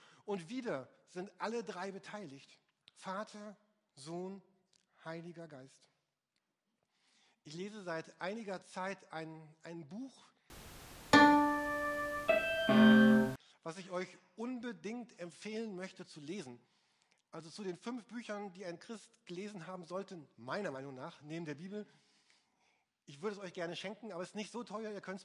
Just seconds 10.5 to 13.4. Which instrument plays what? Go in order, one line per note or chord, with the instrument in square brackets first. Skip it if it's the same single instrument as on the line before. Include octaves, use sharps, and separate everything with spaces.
[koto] D4 [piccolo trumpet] D5
[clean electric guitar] E5 [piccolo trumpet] G6
[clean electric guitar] C3 [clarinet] A3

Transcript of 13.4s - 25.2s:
was ich euch unbedingt empfehlen möchte zu lesen. Also zu den fünf Büchern, die ein Christ gelesen haben sollte, meiner Meinung nach, neben der Bibel. Ich würde es euch gerne schenken, aber es ist nicht so teuer, ihr könnt es